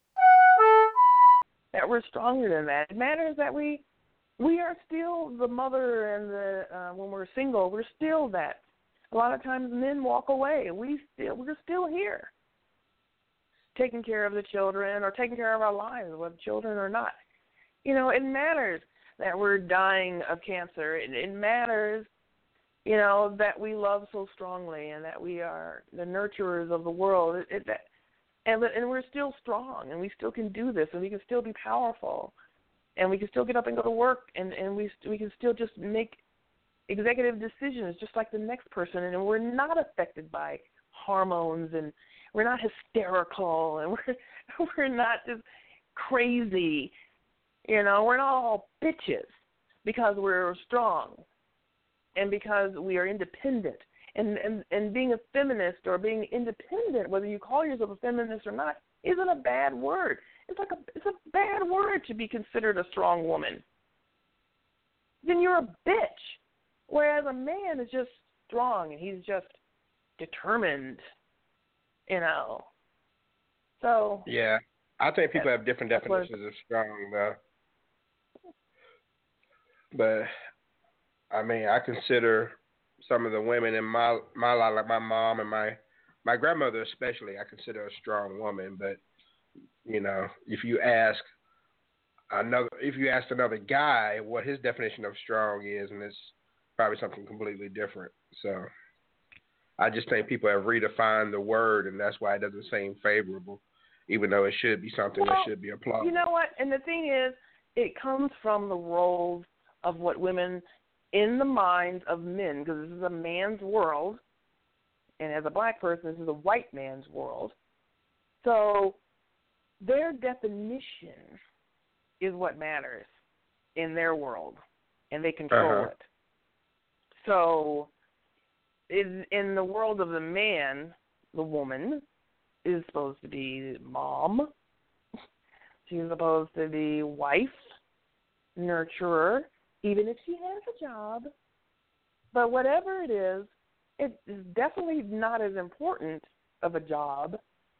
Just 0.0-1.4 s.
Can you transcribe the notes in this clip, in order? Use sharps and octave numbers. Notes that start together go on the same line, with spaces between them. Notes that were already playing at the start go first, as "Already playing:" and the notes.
F#5
A4
B5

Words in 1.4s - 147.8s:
that we're stronger than that. It matters that we we are still the mother and the uh, when we're single, we're still that. A lot of times men walk away. We still we're still here, taking care of the children or taking care of our lives, whether children or not. You know, it matters that we're dying of cancer. It, it matters, you know, that we love so strongly and that we are the nurturers of the world. It, it, that, and and we're still strong and we still can do this and we can still be powerful and we can still get up and go to work and and we we can still just make executive decisions just like the next person and we're not affected by hormones and we're not hysterical and we're we're not just crazy you know we're not all bitches because we're strong and because we are independent. And and and being a feminist or being independent whether you call yourself a feminist or not isn't a bad word it's like a it's a bad word to be considered a strong woman. Then you're a bitch. Whereas a man is just strong and he's just determined, you know. So Yeah. I think people have different definitions of strong though. But I mean, I consider some of the women in my my life, like my mom and my my grandmother especially, I consider a strong woman. But you know, if you ask another, if you ask another guy what his definition of strong is, and it's probably something completely different. So, I just think people have redefined the word, and that's why it doesn't seem favorable, even though it should be something well, that should be applauded. You know what? And the thing is, it comes from the roles of what women in the minds of men, because this is a man's world, and as a black person, this is a white man's world. So their definition is what matters in their world, and they control uh-huh. it. So, in in the world of the man, the woman is supposed to be mom. She's supposed to be wife, nurturer, even if she has a job. But whatever it is, it is definitely not as important of a job